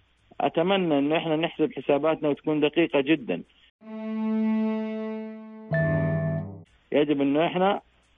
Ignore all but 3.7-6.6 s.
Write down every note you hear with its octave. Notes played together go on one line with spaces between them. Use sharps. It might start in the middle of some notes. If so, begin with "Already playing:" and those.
A3
E2 G2 D#3 E5 A6